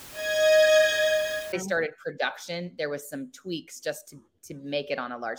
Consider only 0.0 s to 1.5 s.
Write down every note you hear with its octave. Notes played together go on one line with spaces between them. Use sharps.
D#5 G#6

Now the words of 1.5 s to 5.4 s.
they started production, there was some tweaks just to to make it on a large